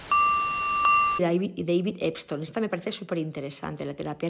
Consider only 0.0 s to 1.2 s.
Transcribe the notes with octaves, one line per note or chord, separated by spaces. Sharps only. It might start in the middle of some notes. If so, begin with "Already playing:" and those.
D6
D6